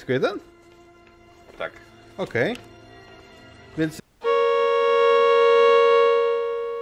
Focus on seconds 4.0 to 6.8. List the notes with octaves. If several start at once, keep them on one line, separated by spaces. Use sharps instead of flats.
A#4 C#5